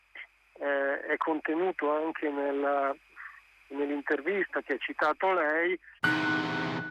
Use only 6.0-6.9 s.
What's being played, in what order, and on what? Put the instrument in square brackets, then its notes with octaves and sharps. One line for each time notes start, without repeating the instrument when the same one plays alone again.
[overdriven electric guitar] E2 C3 [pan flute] D#4 [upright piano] F#6